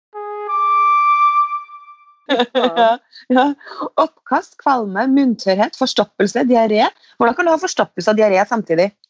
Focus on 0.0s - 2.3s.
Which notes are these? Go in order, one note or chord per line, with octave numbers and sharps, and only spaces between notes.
G#4
D6